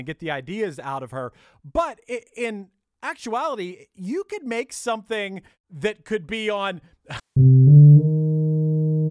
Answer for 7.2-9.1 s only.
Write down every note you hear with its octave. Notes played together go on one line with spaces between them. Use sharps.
C3
D3
D#3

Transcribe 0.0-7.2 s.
and get the ideas out of her. But in actuality, you could make something that could be on